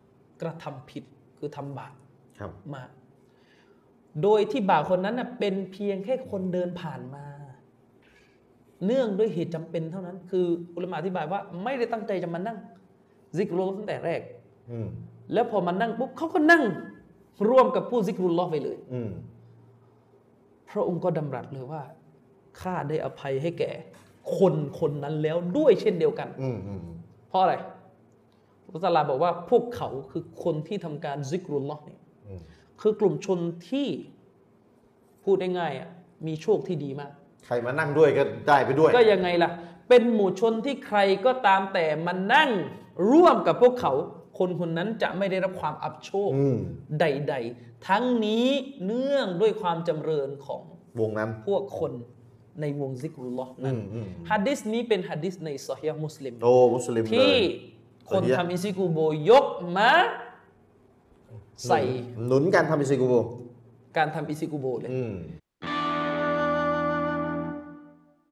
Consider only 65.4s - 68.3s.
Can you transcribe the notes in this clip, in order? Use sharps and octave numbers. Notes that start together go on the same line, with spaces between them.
E2 D4 D5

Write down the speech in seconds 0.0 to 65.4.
กระทำผิดคือทำบาปครับมากโดยที่บ่าวคนนั้นน่ะเป็นเพียงแค่คนเดินผ่านมาเนื่องด้วยเหตุจำเป็นเท่านั้น คืออุลามะอธิบายว่า ไม่ได้ตั้งใจจะมานั่งซิกรุลลอฮ์ตั้งแต่แรกอืมแล้วพอมานั่งปุ๊บเขาก็นั่งร่วมกับผู้ซิกรุลลอฮ์ไปเลยอืมพระองค์ก็ดำรัสเลยว่าข้าได้อภัยให้แก่คนคนนั้นแล้วด้วยเช่นเดียวกันอืมอืมเพราะอะไรพุทธลาบอกว่าพวกเขาคือคนที่ทำการซิกรุลลอฮ์เนี่ยอืมคือกลุ่มชนที่พูดได้ง่ายๆอะมีโชคที่ดีมากใครมานั่งด้วยก็ได้ไปด้วย ก็ยังไงล่ะเป็นหมู่ชนที่ใครก็ตามแต่มานั่งร่วมกับพวกเขาคนคนนั้นจะไม่ได้รับความอับโชคอืมใด ๆ ทั้งนี้เนื่องด้วยความจำเริญของวงนั้นพวกคนในวงซิกรุลลอฮ์นั้นอืมอืมฮัดดิสนี้เป็นฮัดดิสในซอฮีฮ์มุสลิมโอ้มุสลิมเลที่ยคนทำอิซิกูโบยกมาใส่หนุนการทำอิซิกุโบการทำอิซิกูโบเลยอืม